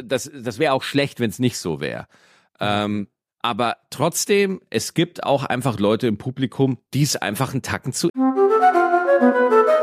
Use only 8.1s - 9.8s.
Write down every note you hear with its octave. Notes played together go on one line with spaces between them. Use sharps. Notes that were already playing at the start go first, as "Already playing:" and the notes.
C4
G4
A4
F#5
F4
F4
C#5
B3
B4
A4
D#5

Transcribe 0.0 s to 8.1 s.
das, das wäre auch schlecht, wenn es nicht so wäre. Ähm, aber trotzdem, es gibt auch einfach Leute im Publikum, die es einfach einen Tacken zu